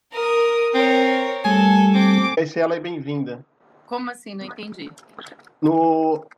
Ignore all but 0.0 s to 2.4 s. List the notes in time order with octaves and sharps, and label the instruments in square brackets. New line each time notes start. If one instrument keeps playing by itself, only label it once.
[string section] A#4 D#6
[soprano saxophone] C4 [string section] A#4 C#5
[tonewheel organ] G3 A3 [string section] A4 [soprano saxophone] G#5
[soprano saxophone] C4 [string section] D6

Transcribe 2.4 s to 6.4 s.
aí se ela é bem-vinda. Como assim? Não entendi. No,